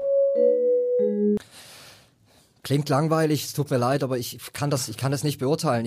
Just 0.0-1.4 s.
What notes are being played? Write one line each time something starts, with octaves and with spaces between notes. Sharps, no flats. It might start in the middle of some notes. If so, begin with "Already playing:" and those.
Already playing: C#5
A#3 D#4 B4
G#3 D#4 G#4